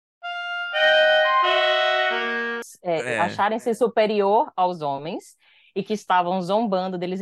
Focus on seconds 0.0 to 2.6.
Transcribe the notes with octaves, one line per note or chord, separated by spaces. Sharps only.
F5
D#5 F#5 G5
C6
F#4 D#5 E5
A#3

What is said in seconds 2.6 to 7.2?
é, é. acharem-se superior aos homens e que estavam zombando deles.